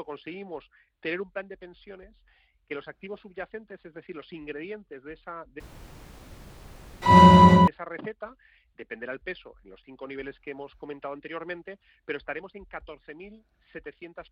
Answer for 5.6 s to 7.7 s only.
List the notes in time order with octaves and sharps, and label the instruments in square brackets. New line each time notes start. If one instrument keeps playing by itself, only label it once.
[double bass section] F2 G#2 F#3 [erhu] B5